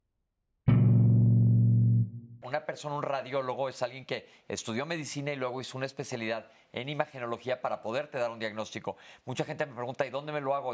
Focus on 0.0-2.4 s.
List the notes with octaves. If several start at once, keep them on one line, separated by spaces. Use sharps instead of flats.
A#2 C#3 F#3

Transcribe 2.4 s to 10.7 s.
Una persona, un radiólogo, es alguien que estudió medicina y luego hizo una especialidad en imagenología para poderte dar un diagnóstico. Mucha gente me pregunta, ¿y dónde me lo hago?